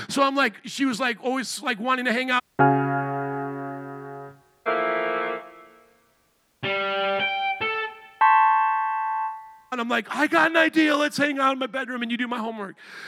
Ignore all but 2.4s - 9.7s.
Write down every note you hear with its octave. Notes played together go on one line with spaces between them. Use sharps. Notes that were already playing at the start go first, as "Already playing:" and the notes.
C#3 F#4 F5 G#5 F6
E3 F3 A3 A#3
G3
G5
A4
A5 C6 C#6 G6 B6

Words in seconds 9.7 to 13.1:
And I'm like, I got an idea. Let's hang out in my bedroom and you do my homework.